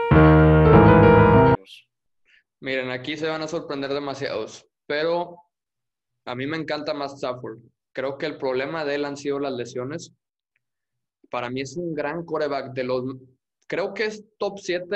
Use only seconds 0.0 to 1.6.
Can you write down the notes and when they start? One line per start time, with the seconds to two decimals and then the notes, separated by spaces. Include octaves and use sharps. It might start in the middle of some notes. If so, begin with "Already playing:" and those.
Already playing: A#4
0.11 D#2 D#3
0.65 A4
0.72 A1 G#2 E3 A#4
0.88 B4
1.03 A#4
1.18 B4
1.33 C3 E3 A#4